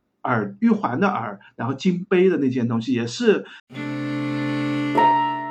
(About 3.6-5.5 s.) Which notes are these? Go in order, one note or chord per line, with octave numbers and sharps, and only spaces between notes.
C3 A3 D4
E5 A#5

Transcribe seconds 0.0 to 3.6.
耳玉环的耳，然后金杯的那件东西也是